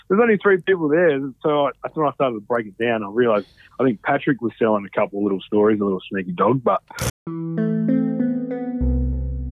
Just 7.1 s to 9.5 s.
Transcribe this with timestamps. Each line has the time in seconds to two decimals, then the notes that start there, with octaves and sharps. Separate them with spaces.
7.27 E3
7.57 A3
7.88 C4
8.20 B3
8.51 B3
8.81 C2
9.12 C2